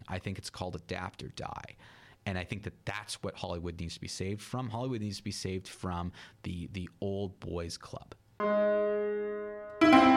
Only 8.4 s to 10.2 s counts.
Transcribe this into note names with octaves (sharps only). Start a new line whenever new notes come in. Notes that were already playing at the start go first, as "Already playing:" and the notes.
Already playing: G#3
E4
C4